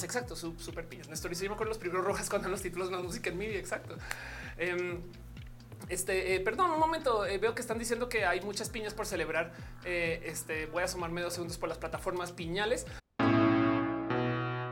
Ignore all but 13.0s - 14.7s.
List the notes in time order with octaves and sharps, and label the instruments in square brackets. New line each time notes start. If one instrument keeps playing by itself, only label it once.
[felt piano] B1 E4 [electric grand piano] A2 C#4
[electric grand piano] B2